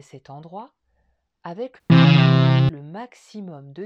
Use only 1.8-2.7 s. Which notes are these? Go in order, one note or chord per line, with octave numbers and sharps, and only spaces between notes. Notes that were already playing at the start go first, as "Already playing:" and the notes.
C3 E3
C#3
C3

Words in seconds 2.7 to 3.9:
le maximum de